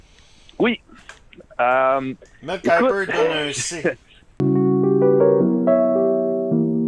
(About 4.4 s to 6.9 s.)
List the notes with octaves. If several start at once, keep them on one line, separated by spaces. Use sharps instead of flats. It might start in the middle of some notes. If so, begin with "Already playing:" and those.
Already playing: C#3 G3 C#4 E4 F#4
F#4
G4
G4 B4
A#4 C#5
F#3 B3 E4
C#5 E5
G4
E3 A#3 E4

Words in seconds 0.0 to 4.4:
Oui. Euh, Mel donne un C.